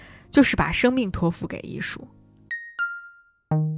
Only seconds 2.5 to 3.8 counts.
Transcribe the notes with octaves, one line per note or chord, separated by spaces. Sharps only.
A#6
F6
D#3